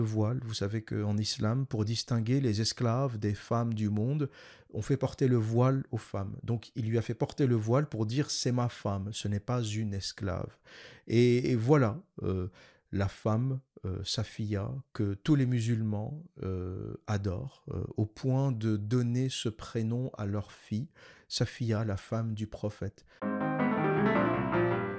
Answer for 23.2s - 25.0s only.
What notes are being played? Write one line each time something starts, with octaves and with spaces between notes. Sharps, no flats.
G#2 C4
D#3 C4
G#2 B3
A3
D#3
G3
C2 G#3
A3
A#2 F3 D4
E4
C2
A#2 F3
G2